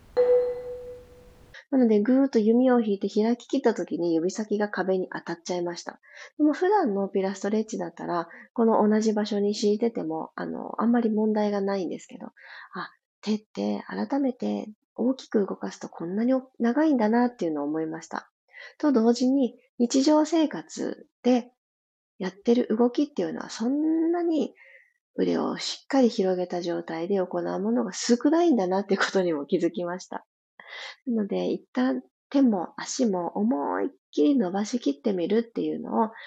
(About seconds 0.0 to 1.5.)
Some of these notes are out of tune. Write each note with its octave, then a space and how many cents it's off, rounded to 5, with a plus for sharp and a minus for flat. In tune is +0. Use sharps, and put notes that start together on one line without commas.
B4 +0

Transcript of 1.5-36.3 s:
なのでぐーっと弓を引いて開き切った時に指先が壁に当たっちゃいました。でも普段のピラストレッチだったら、この同じ場所に敷いてても、あの、あんまり問題がないんですけど、あ、手って改めて大きく動かすとこんなに長いんだなっていうのを思いました。と同時に日常生活でやってる動きっていうのはそんなに腕をしっかり広げた状態で行うものが少ないんだなっていうことにも気づきました。なので一旦手も足も思いきり伸ばしきってみるっていうのを